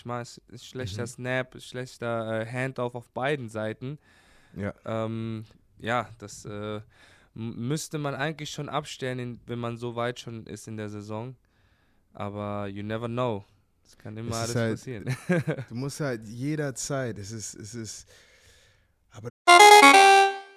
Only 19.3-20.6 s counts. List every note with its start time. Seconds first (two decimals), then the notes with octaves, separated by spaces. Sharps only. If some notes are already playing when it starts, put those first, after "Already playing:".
19.48 F4
19.59 G#4
19.71 G#4
19.82 C#4
19.94 G4